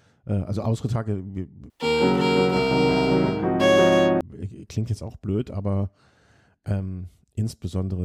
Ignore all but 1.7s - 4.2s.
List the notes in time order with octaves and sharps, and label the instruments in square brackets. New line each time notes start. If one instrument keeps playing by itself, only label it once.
[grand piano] D#2 [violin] A#4
[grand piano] C#3 F#3 A#3
[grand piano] D#2 [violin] A#4
[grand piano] C#3 F#3 A#3
[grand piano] C2 [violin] A#4
[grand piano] C3 D#3 F#3
C2
C3 D#3 F#3
G#2
F3 C4 D#4 F#4
[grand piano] G#2 [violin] C#5
[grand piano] F3 C4 D#4 F#4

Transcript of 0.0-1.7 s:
Äh, also Ausruhtage